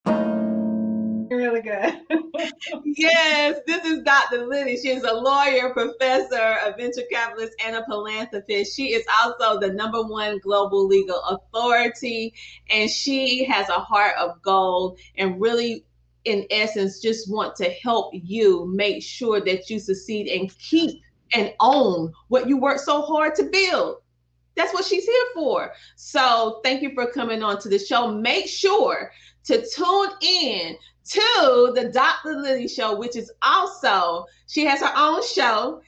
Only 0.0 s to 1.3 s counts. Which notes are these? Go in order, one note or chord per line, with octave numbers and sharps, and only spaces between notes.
F#2 A2 A#3 D#4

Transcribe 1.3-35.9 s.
really good. yes, this is Dr. Lydie. She is a lawyer, professor, a venture capitalist, and a philanthropist. She is also the number one global legal authority, and she has a heart of gold and really in essence, just want to help you make sure that you succeed and keep and own what you worked so hard to build. That's what she's here for. So thank you for coming on to the show. Make sure to tune in to the Dr. Lydie show, which is also, she has her own show.